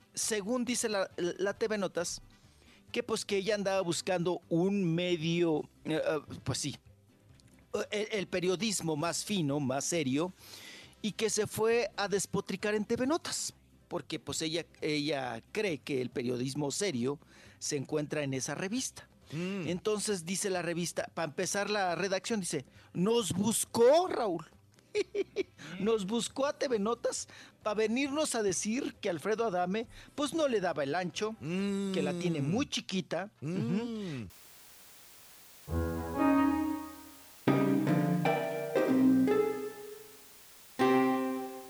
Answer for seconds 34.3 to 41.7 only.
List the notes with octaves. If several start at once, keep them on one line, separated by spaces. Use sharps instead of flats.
E2
C#4 D#4
C#3 G3 D#4 G4
D3 E3 F3
A#4 D5 E5 G5
D#4 G4 C5
B1 C4
G#4 A4
C4 G4